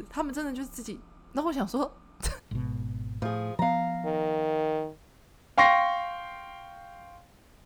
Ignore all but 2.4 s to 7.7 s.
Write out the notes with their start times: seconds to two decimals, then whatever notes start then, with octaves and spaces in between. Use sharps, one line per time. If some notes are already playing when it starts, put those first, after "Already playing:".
2.51 G#1 B2
3.22 A2 F3 G#4
3.59 F3 B3 F5 A#5
4.05 D#3
5.58 F5 G5 C6 C#6 A#6 C7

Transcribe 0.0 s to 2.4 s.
嗯、他们真的就是自己，那我想说，